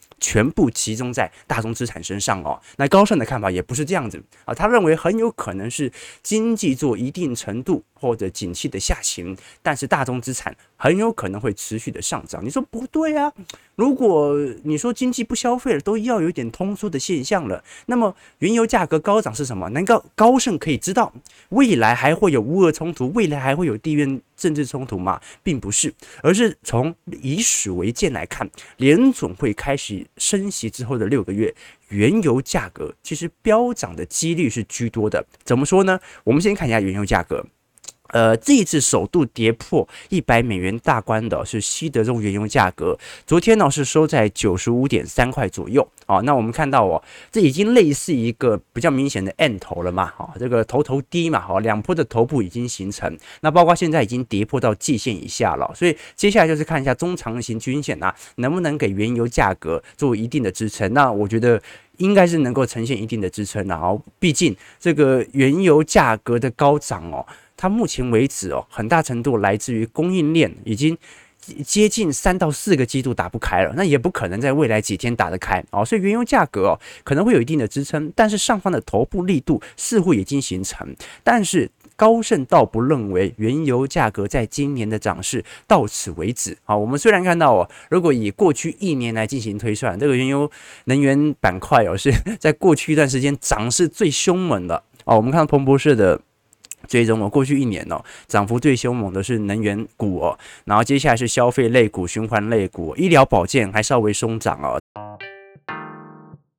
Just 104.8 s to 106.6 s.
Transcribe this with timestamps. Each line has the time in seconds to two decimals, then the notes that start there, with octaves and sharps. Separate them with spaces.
104.96 G#2
105.21 G4 D5
105.69 D#3 F3 G3 A3 F4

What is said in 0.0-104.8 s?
全部集中在大宗资产身上哦。那高盛的看法也不是这样子啊，他认为很有可能是经济做一定程度或者景气的下行，但是大宗资产很有可能会持续的上涨。你说不对啊？如果你说经济不消费了，都要有点通缩的现象了，那么原油价格高涨是什么？难道高盛可以知道未来还会有乌俄冲突，未来还会有地缘政治冲突吗？并不是，而是从以史为鉴来看，联总会开始升息之后的六个月，原油价格其实飙涨的几率是居多的。怎么说呢？我们先看一下原油价格。呃，这一次首度跌破一百美元大关的是西德州原油价格，昨天呢是收在九十五点三块左右啊。那我们看到哦，这已经类似一个比较明显的 M 头了嘛，哈，这个头头低嘛，哈，两波的头部已经形成。那包括现在已经跌破到季线以下了，所以接下来就是看一下中长型均线啊，能不能给原油价格做一定的支撑。那我觉得应该是能够呈现一定的支撑的啊，毕竟这个原油价格的高涨哦。它目前为止哦，很大程度来自于供应链已经接近三到四个季度打不开了，那也不可能在未来几天打得开哦，所以原油价格哦可能会有一定的支撑，但是上方的头部力度似乎已经形成，但是高盛倒不认为原油价格在今年的涨势到此为止啊。我们虽然看到哦，如果以过去一年来进行推算，这个原油能源板块哦是在过去一段时间涨势最凶猛的哦，我们看到彭博社的。最终，哦过去一年哦，涨幅最凶猛的是能源股哦，然后接下来是消费类股、循环类股、医疗保健还稍微松涨哦。